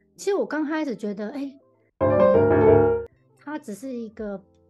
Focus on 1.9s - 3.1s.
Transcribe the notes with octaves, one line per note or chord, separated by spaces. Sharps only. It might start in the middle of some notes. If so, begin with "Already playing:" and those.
D2 C5
D5
G3 C5
D2 A#4
D2
A4
D2 A#4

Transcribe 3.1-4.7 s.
它只是一个。